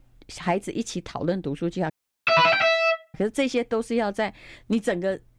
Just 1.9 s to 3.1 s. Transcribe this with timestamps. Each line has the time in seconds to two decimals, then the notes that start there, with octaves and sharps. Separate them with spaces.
2.29 E5
2.37 B4
2.45 E5
2.53 G5
2.62 E5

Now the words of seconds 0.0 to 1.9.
孩子一起讨论读书计划。